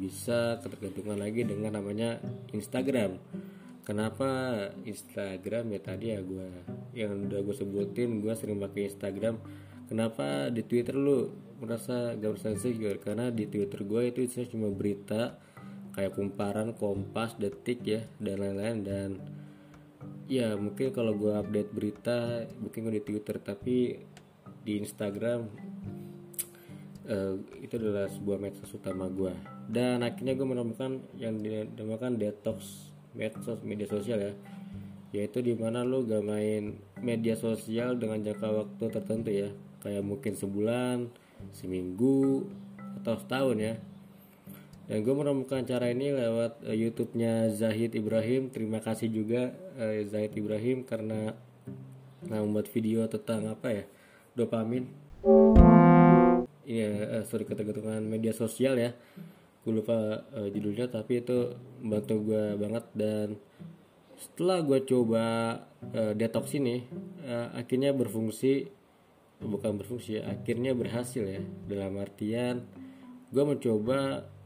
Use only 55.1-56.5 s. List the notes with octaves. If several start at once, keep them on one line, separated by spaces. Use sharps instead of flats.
A3 G4 C#5
E3 F3 G#3 B3
F#4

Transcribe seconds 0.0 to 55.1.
bisa ketergantungan lagi dengan namanya Instagram. Kenapa Instagram? Ya tadi ya gue yang udah gue sebutin gue sering pakai Instagram. Kenapa di Twitter lu merasa gak merasa insecure karena di Twitter gue itu isinya cuma berita kayak kumparan kompas detik ya dan lain-lain. Dan ya mungkin kalau gue update berita mungkin gue di twitter. Tapi di instagram uh, itu adalah sebuah medsos utama gue dan akhirnya gue menemukan yang dinamakan detox medsos media sosial ya. Yaitu di mana lo gak main media sosial dengan jangka waktu tertentu ya. Kayak mungkin sebulan seminggu atau setahun ya. Dan gue menemukan cara ini lewat uh, YouTube-nya Zahid Ibrahim. Terima kasih juga uh, Zahid Ibrahim karena nah, membuat video tentang apa ya dopamin.